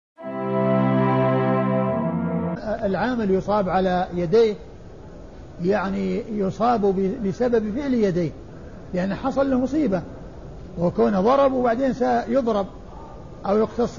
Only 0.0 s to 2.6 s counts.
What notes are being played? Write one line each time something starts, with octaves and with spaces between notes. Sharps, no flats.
C3 G3 C4 E4
F2 E3 A#3